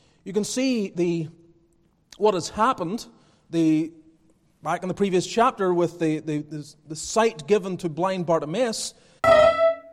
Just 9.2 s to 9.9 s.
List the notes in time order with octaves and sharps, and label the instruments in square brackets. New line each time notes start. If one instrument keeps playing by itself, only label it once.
[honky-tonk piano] E5
D#5
E5